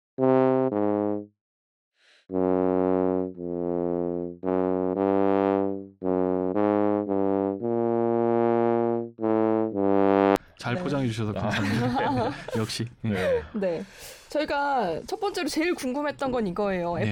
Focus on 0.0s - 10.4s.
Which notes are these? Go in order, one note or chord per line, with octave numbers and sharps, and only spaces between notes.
C3
G#2
F#2
F2
F#2
G2
F#2
G#2
G2
A#2
A2
G2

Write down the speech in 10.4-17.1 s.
잘 네. 포장해 주셔서 감사합니다 역시 예. 네. 네. 저희가 첫 번째로 제일 궁금했던 건 이거예요. 네.